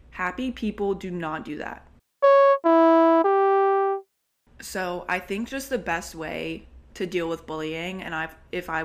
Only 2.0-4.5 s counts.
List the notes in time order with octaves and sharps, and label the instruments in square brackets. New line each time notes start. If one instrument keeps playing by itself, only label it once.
[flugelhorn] C#5
E4
G4